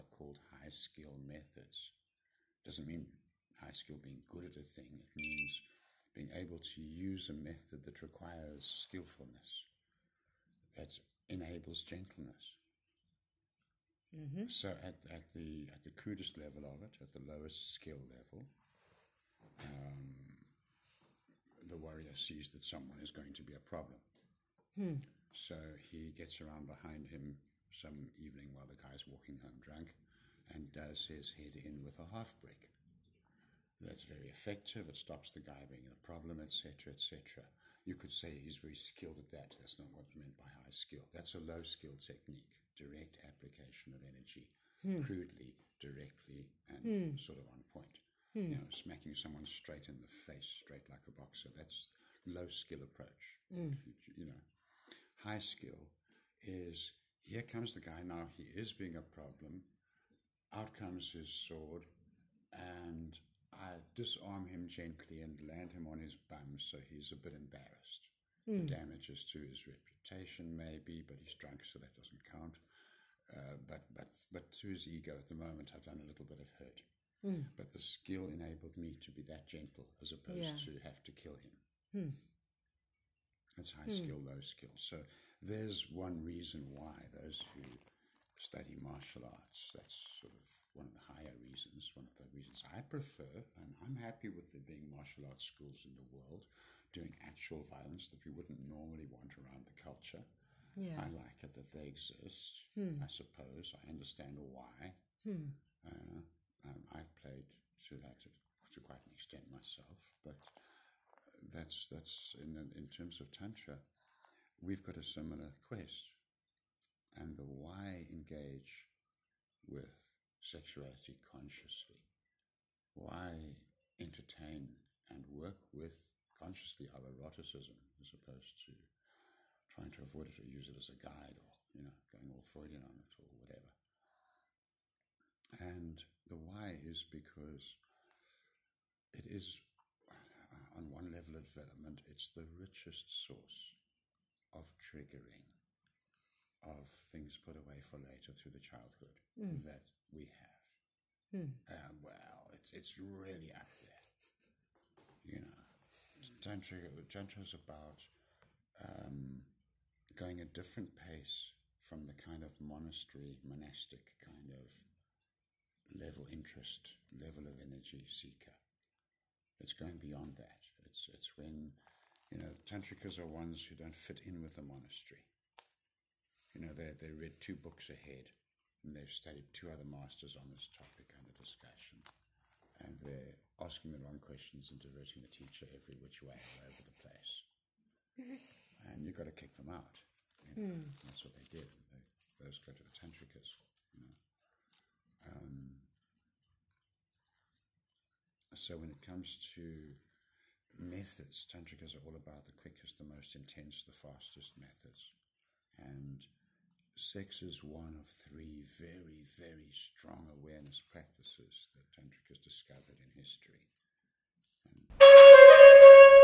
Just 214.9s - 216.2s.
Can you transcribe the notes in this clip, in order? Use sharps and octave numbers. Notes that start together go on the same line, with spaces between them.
C#5
C#5
C5
D#5
C#5
C#5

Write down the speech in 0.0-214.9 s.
called high skill methods. Doesn't mean high skill being good at a thing, it means being able to use a method that requires skillfulness, that enables gentleness. Mm-hmm. So at, at the at the crudest level of it, at the lowest skill level, um, the warrior sees that someone is going to be a problem. Hmm. So he gets around behind him some evening while the guy's walking home drunk and does his head in with a half brick. That's very effective. It stops the guy being a problem, etc., etc. You could say he's very skilled at that. That's not what's meant by high skill. That's a low skill technique, direct application of energy, hmm. crudely, directly, and hmm. sort of on point. Hmm. You know, smacking someone straight in the face, straight like a boxer. That's low skill approach. Hmm. You know, high skill is here comes the guy now. He is being a problem. Out comes his sword, and I disarm him gently and land him on his bum so he's a bit embarrassed. Mm. The damage is to his reputation, maybe, but he's drunk, so that doesn't count. Uh, but but but to his ego at the moment, I've done a little bit of hurt. Mm. But the skill enabled me to be that gentle, as opposed yeah. to have to kill him. Mm. It's high skill, low skill. So there's one reason why those who study martial arts, that's sort of one of the higher reasons, one of the reasons I prefer, and I'm happy with there being martial arts schools in the world doing actual violence that we wouldn't normally want around the culture. Yeah. I like it that they exist, hmm. I suppose. I understand why. Hmm. Uh, um, I've played to that to, quite an extent myself, but that's that's in in terms of tantra, we've got a similar quest, and the why engage with sexuality consciously, why entertain and work with consciously our eroticism as opposed to trying to avoid it or use it as a guide or you know going all Freudian on it or whatever. And the why is because it is on one level of development, it's the richest source of triggering of things put away for later through the childhood mm. that we have. Mm. Uh, well, it's it's really up there. You know, tantra tantra is about um, going a different pace from the kind of monastery, monastic kind of level interest, level of energy seeker it's going beyond that. It's it's when you know tantrikas are ones who don't fit in with the monastery. You know they they read two books ahead, and they've studied two other masters on this topic under discussion, and they're asking the wrong questions and diverting the teacher every which way all over the place. and you've got to kick them out. You know? mm. That's what they did. They, those go to the tantrikas. You know. Um, so when it comes to methods, tantrikas are all about the quickest, the most intense, the fastest methods. And sex is one of three very, very strong awareness practices that Tantric has discovered in history. And